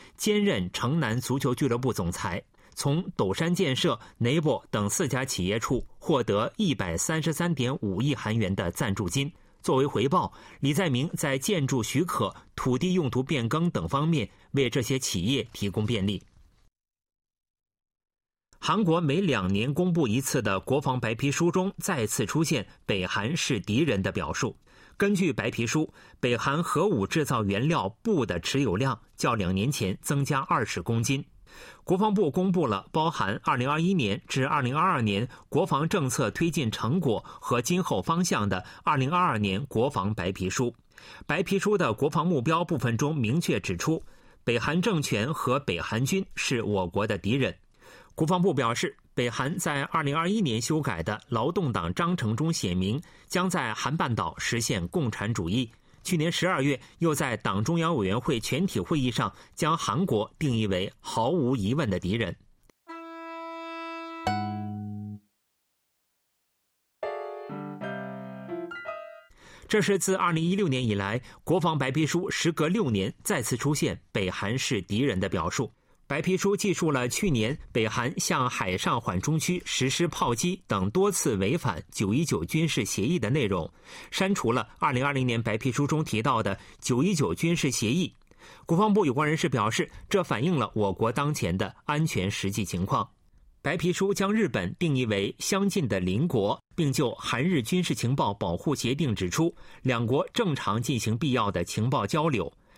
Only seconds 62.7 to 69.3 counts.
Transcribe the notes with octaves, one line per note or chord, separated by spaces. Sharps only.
E4
G#2 F#5
F#4 G#4 A4 D5 E5 F5
D3 G3
C3 G3 D#5 F5 G6
F3 E4 F4
F6 B6
D#5 E5 D#6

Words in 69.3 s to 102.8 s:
这是自二零一六年以来，国防白皮书时隔六年再次出现“北韩是敌人”的表述。白皮书记述了去年北韩向海上缓冲区实施炮击等多次违反九一九军事协议的内容，删除了二零二零年白皮书中提到的九一九军事协议。国防部有关人士表示，这反映了我国当前的安全实际情况。白皮书将日本定义为相近的邻国，并就韩日军事情报保护协定指出，两国正常进行必要的情报交流。